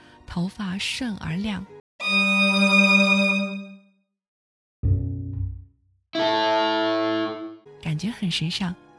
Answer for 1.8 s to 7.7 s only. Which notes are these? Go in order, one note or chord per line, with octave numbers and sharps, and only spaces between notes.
G3 D#6
B1 F#2
E4 A4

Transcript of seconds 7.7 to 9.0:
感觉很时尚。